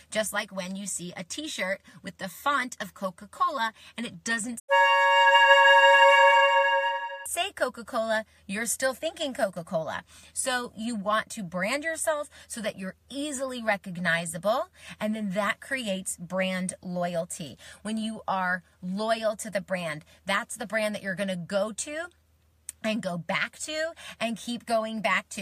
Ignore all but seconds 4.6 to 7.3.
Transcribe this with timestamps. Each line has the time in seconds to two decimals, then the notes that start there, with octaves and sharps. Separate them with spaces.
4.70 C#5 A#5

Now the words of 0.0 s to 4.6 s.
Just like when you see a t-shirt with the font of Coca-Cola and it doesn't